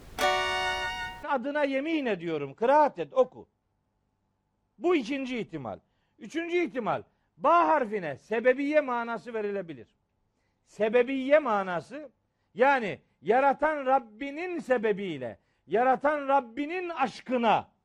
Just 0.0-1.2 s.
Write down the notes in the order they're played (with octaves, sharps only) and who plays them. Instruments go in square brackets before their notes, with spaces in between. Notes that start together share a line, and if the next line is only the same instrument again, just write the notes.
[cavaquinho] F#4 D5 E5 [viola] F#5 A#5